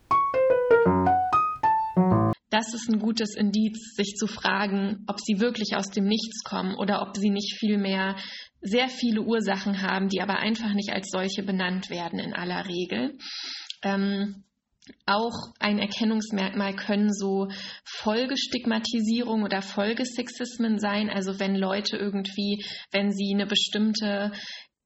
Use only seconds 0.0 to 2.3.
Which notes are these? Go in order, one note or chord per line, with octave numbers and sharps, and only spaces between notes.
C#6
C5
B4
A#4
F#2
F#5
D#6
A5
F#3
A1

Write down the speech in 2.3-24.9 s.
Das ist ein gutes Indiz, sich zu fragen, ob sie wirklich aus dem Nichts kommen oder ob sie nicht vielmehr sehr viele Ursachen haben, die aber einfach nicht als solche benannt werden in aller Regel. Ähm, auch ein Erkennungsmerkmal können so Folgestigmatisierung oder Folgesexismen sein. Also wenn Leute irgendwie, wenn sie eine bestimmte